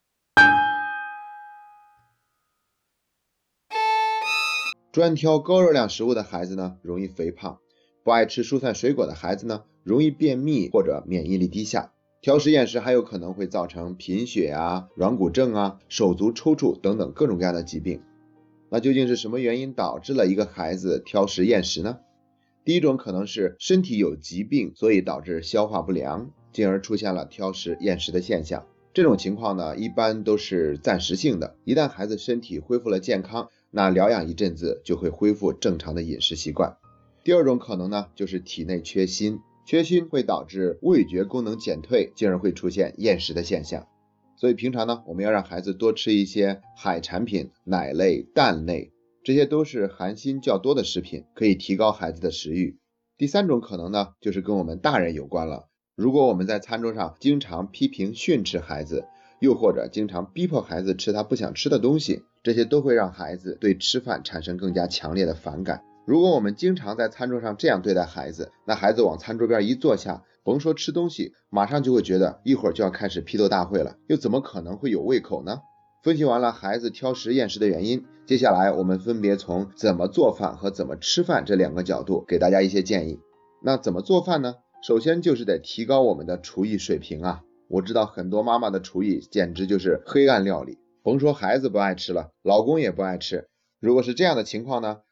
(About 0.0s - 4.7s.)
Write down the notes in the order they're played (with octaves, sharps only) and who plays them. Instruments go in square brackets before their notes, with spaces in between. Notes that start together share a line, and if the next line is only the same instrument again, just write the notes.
[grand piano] G#5 G6
[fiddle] A4
D#6 E6